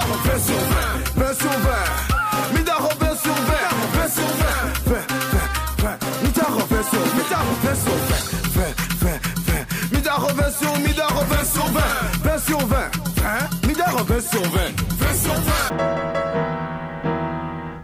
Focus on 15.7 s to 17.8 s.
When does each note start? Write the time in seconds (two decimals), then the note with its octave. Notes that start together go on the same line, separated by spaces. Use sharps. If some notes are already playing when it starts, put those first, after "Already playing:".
Already playing: E2 D#3 F#3 A#3 E4
15.79 C#5 E5
15.97 C#5 E5
16.15 C#5 E5
16.32 E2 D#3 F#3 A#3 E4
17.03 E2 D#3 F#3 A#3 E4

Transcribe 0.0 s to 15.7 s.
20 sur 20 20 sur 20 Midar 20 sur 20 20 sur 20 20 20 20 Midar 20 sur 20 20 sur 20 20 20 20 Midar 20 sur Midar 20 sur 20 20 sur 20 20 Midar 20 sur 20 20 sur 20